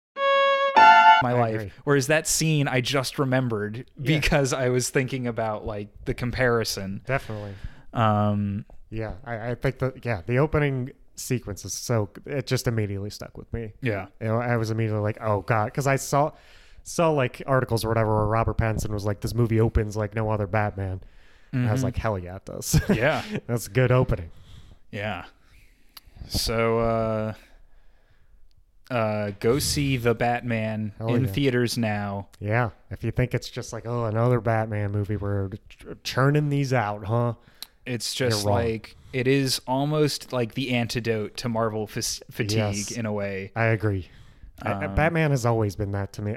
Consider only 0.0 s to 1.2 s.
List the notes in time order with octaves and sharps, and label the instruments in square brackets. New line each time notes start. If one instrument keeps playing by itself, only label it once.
[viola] C#5
[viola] F5 F#5 [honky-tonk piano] A5